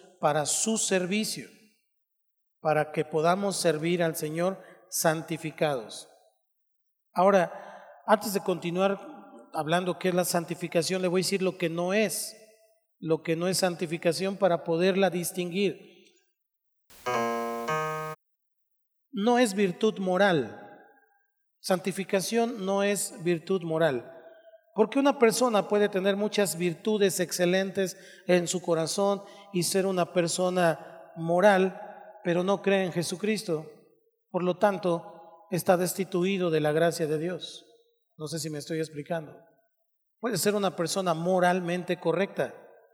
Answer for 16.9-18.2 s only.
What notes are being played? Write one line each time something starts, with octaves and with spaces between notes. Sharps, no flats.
B2
A#2
D#3